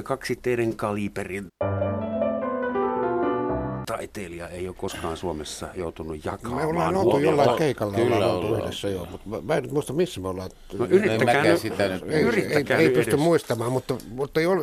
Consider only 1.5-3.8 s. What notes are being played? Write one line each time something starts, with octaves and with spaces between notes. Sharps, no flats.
G2 D5
D5
A3
E5
C4 E5
D5
B3 C5
B4
B3
G4
A4
B2
F4
B2 D4
C2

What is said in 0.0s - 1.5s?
kaksi teidän kaliberin